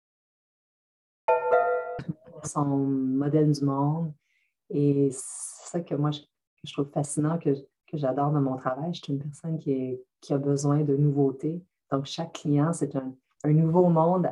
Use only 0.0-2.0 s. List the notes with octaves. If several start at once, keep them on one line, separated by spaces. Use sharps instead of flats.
B4 E5 A5
A4 B4 E5 F5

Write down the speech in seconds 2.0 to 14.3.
Tout le monde a son modèle du monde. Et c'est ça que moi, je, je trouve fascinant, que, que j'adore dans mon travail. Je suis une personne qui, est, qui a besoin de nouveautés. Donc, chaque client, c'est un, un nouveau monde